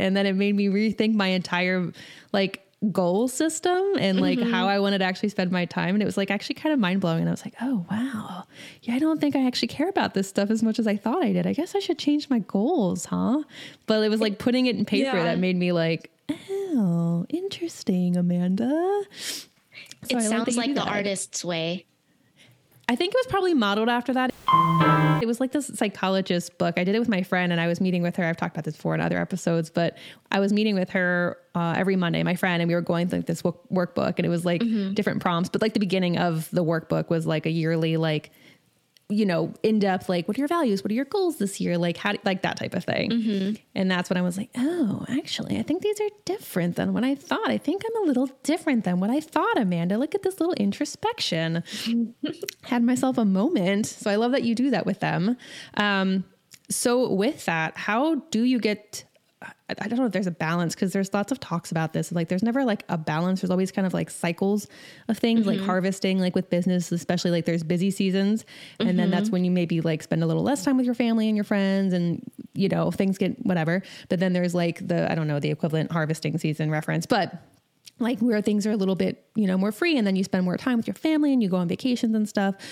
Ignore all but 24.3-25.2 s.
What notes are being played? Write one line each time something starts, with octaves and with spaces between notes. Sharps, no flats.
E3 C6
D#3 D4 E4 G4 A4 C5